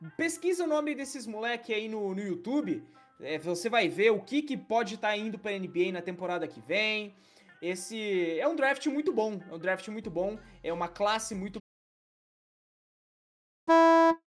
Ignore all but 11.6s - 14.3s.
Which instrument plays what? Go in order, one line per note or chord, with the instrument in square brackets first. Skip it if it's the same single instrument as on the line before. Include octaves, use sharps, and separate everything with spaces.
[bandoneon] E4